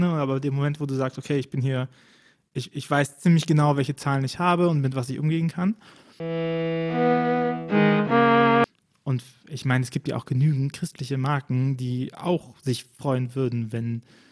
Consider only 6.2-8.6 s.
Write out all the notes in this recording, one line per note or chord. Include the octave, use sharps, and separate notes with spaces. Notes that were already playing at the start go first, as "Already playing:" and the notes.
Already playing: E3
B3
D#3 G#3
C#3 A#3